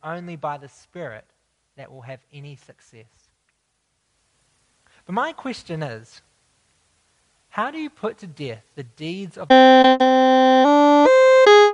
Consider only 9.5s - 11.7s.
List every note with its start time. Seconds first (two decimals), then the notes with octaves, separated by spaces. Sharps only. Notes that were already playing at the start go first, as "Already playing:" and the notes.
Already playing: C4
9.84 C4
10.00 C4
10.65 D4
11.06 C5
11.46 G#4